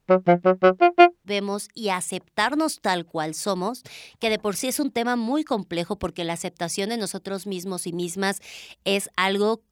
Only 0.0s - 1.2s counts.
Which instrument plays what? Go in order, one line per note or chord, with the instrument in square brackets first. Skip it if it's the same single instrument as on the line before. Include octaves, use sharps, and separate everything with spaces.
[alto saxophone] F#3
F3
F#3
F#3
F4
F4